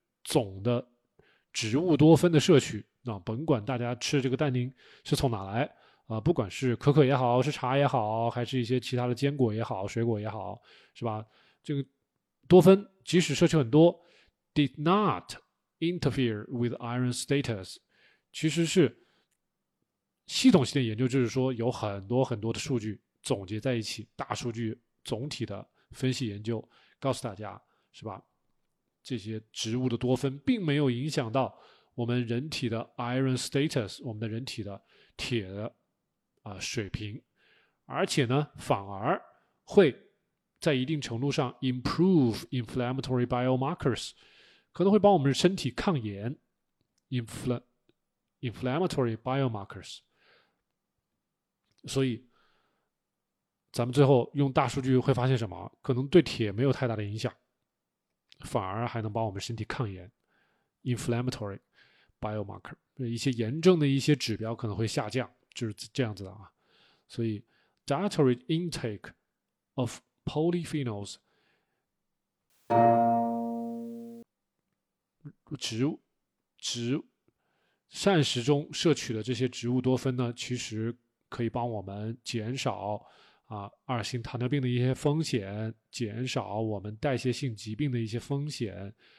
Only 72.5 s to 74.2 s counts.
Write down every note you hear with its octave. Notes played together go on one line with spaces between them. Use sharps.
A#2 A#3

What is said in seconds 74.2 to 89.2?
植物植膳食中摄取的这些植物多酚呢，其实可以帮我们减少。啊，二型糖尿病的一些风险，减少我们代谢性疾病的一些风险，